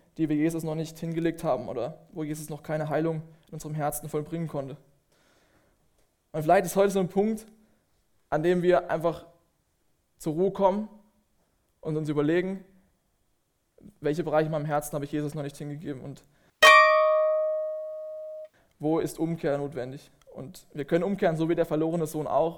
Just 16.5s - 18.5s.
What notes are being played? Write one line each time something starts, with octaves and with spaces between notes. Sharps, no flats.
D#5 C#6 D6